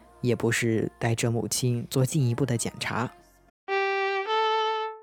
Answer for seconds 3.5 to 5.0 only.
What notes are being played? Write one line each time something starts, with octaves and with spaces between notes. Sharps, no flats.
G4
A4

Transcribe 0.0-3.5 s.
也不是带着母亲做进一步的检查，